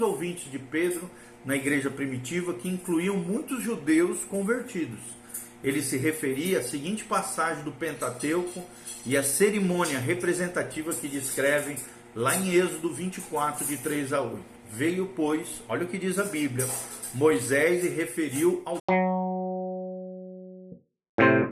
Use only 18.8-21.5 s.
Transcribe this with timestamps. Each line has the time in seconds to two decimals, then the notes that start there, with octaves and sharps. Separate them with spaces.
18.89 F#3
21.18 A2 C3 C5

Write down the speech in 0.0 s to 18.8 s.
ouvintes de Pedro na igreja primitiva que incluíam muitos judeus convertidos. Ele se referia à seguinte passagem do Pentateuco e à cerimônia representativa que descreve lá em Êxodo 24, de 3 a 8. Veio, pois, olha o que diz a Bíblia, Moisés e referiu ao